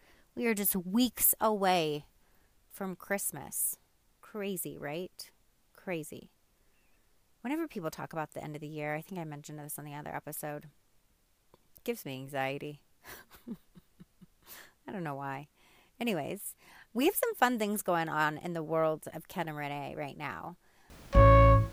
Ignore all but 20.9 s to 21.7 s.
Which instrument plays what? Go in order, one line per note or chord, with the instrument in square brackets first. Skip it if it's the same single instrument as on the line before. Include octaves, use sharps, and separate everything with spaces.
[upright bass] A1 [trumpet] C#5